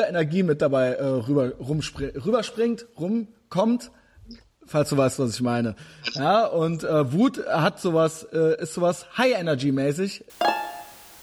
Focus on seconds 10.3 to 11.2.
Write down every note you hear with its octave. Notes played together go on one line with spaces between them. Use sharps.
F5 G#5 A5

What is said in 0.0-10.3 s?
Energie mit dabei äh, rüber, rüberspringt, rumkommt, falls du weißt, was ich meine. Ja, und äh, Wut hat sowas, äh, ist sowas High Energy mäßig,